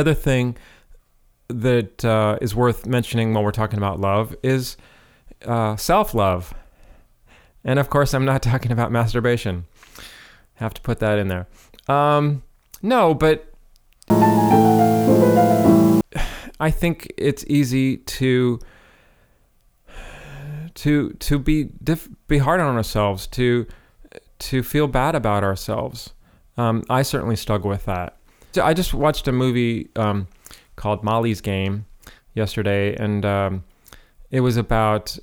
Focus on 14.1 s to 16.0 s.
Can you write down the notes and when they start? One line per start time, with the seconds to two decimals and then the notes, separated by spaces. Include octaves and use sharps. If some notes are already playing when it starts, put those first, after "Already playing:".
Already playing: A2 F3 G#3 A#5
14.21 A5
14.37 G#5
14.51 A2 E3 A3 G5
14.65 F#5
14.79 F5
15.07 A2 F3 G#3 C5
15.22 B4
15.36 F5
15.50 E5
15.64 A2 E3 G3 E5